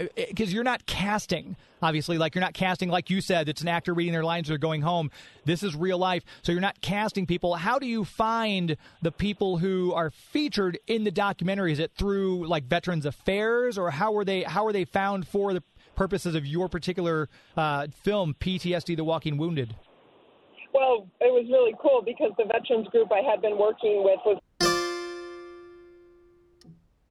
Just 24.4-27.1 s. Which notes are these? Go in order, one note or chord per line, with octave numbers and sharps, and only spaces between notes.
F4 C5 D5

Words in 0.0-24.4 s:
because you're not casting obviously like you're not casting like you said it's an actor reading their lines or going home this is real life so you're not casting people how do you find the people who are featured in the documentary is it through like veterans affairs or how were they how are they found for the purposes of your particular uh, film ptsd the walking wounded well, it was really cool because the veterans group I had been working with was